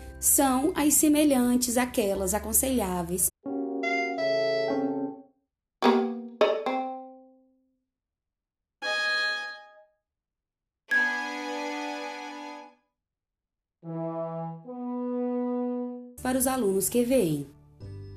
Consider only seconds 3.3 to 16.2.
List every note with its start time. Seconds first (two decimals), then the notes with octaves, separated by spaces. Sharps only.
3.46 A#3 C#4 F#4 G4
3.83 F5
4.18 A1 C#3 A4 E5
4.68 C4 C#4 G5
5.82 A#3 B3 G4
6.41 A4 D5 D#5
6.66 C4
8.82 D#5 G#5
10.91 B3 D4 G#5 G#6
13.85 E3
14.67 B3